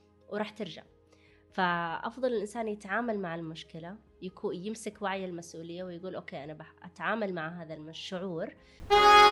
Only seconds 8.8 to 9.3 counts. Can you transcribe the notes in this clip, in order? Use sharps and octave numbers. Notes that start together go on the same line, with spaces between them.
G#3 C#4 F#4 G#4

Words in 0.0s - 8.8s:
وراح ترجع فأفضل الإنسان يتعامل مع المشكلة يكون يمسك وعي المسؤولية ويقول okay أنا أتعامل مع هذا الشعور